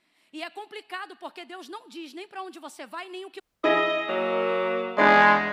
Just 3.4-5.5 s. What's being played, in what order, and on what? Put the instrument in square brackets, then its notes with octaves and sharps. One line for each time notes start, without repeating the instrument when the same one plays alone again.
[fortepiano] E4 G#4 [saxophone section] D#5
[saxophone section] F#3 A#3
[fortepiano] E2 D4 [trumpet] G#3